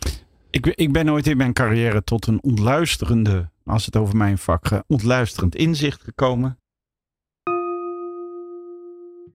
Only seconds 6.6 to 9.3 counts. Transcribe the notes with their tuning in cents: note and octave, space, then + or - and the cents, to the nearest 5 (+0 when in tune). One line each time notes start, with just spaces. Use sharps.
F4 +0 D#6 +0